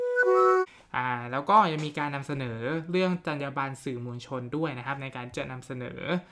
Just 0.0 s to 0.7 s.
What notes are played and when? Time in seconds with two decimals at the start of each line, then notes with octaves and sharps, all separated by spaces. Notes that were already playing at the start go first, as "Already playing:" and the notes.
Already playing: B4
0.15 F#6
0.25 F#4
0.35 E6